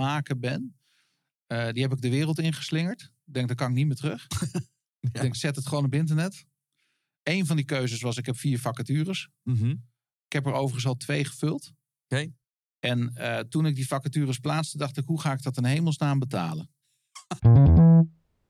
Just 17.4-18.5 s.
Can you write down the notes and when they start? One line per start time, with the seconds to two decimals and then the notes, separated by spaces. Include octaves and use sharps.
17.45 A#2
17.55 C#3
17.66 E2
17.77 E3